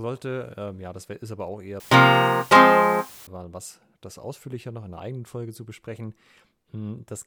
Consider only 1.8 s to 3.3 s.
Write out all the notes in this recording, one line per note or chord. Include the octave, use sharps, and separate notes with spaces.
C3 F3 A#3
F3 G#3 C4 C5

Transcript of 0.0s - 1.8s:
sollte, ähm, ja, das ist aber auch eher